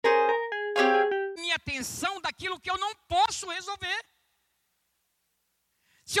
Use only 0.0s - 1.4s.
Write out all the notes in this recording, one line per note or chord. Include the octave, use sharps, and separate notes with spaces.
C#4 G#4 A#4 C5
A#4
G#4
C4 G4 G#4 C#5 F5
G#4
G4